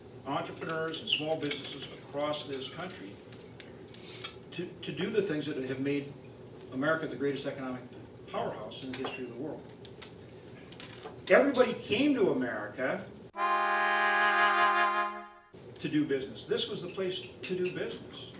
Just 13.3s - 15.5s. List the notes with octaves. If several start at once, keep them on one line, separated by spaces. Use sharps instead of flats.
G#3 F4 G4